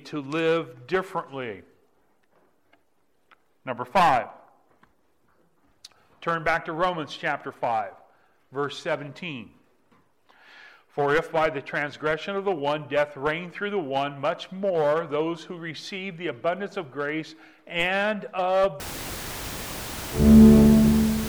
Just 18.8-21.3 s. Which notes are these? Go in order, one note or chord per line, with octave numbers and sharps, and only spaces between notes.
F1 D2 A3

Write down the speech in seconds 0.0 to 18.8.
to live differently. Number five, turn back to Romans chapter 5, verse 17. For if by the transgression of the one death reigned through the one, much more those who receive the abundance of grace and of